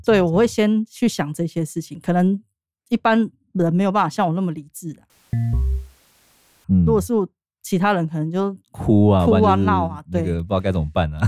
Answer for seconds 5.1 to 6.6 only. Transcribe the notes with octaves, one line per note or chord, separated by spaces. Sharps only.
A#2
C2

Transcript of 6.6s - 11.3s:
嗯，如果是其他人，可能就哭啊、哭啊、闹啊，对，不知道该怎么办啊。